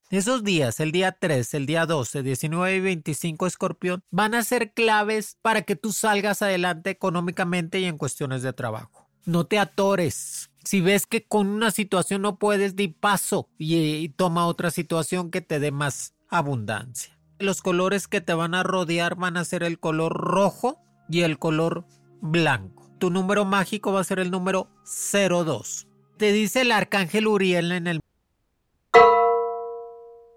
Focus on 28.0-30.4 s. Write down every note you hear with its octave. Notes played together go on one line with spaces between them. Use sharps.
A#4 F5 B5 C#6 E6